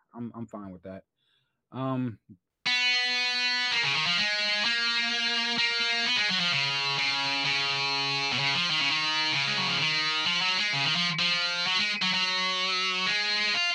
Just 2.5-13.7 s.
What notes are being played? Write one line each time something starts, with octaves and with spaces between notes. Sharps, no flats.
B3
A#3
C#3
D#3
F3
G#3
A#3
A#3
B3
G#3
F#3
F3
C#3
C#3
C#3
B2
C#3
F3
D#3
C#3
D#3
C#3
G#3
F#3
F3
D#3
F3
F#3
G#3
C#3
D#3
F3
F3
F#3
G#3
F#3
F#3
G#3
F4